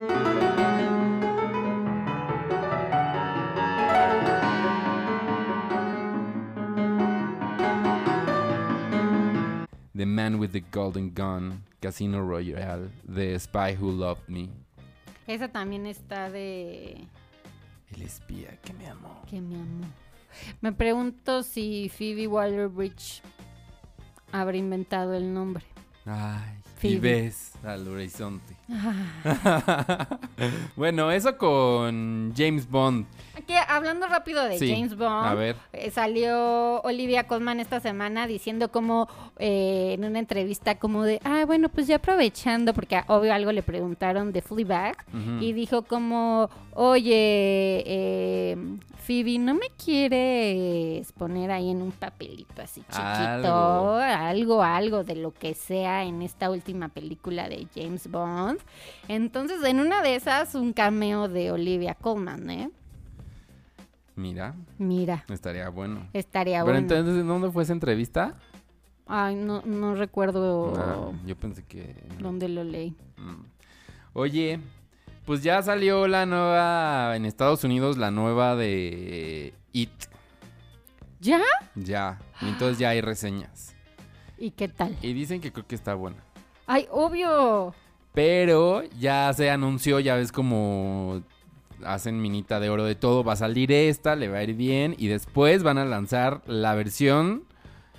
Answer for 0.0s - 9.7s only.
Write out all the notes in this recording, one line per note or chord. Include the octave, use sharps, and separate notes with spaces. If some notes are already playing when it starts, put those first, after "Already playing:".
Already playing: A3
F#4
B2
E4
F#3
F#4
G#3 F#4
G#3
B2
B2 G#4
A4
G#3
B4
G#3
E2
D3 B4
E2 A4
F#3 F#4
D5
E2 E5
D3 F#5
F#2
E3
F#2
A3 G#5
E5
F#5
F#2
A4
E3 F#4
G#2
F#3
G#2
A3
G#2
F#3
G#3 F#4
G#3
A2
A2
G#3
G#3
G#2 F#4
E3
G#2
F#4
G#3 G#4
G#2 F#4
E3 F#4
A2 D5
E3
A2
G#3
A2
E3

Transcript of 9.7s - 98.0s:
The Man with the Golden Gun, Casino Royale, The Spy Who Loved Me, Esa también está de El espía que me amó. que me amó. Me pregunto si Phoebe Waller-Bridge habrá inventado el nombre. Ay, y Phoebe. Al horizonte. bueno, eso con James Bond. Aquí, hablando rápido de Sí, James Bond, a ver. eh, salió Olivia Colman esta semana diciendo como eh, en una entrevista como de, ah, bueno, pues ya aprovechando, porque obvio algo le preguntaron de Fleabag, y dijo como, oye, eh, Phoebe, ¿no me quieres poner ahí en un papelito así chiquito? Algo. algo, algo de lo que sea en esta última película de James Bond. Entonces, en una de esas, un cameo de Olivia Colman, ¿eh? Mira, Mira, estaría bueno. estaría Pero bueno. entonces, ¿en ¿dónde fue esa entrevista? Ay, no, no recuerdo Ah, yo pensé que... dónde lo leí. Mm. Oye, pues ya salió la nueva en Estados Unidos, la nueva de It. ¿Ya? Ya. Entonces ya hay reseñas. ¿Y qué tal? Y dicen que creo que está buena. Ay, obvio. Pero ya se anunció, ya ves como hacen minita de oro de todo. Va a salir esta, le va a ir bien. Y después van a lanzar la versión